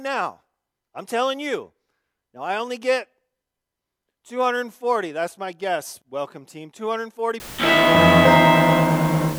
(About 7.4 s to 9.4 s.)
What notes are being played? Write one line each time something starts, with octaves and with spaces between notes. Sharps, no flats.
D#2 E3 D#5 E5
F2
C5 A#5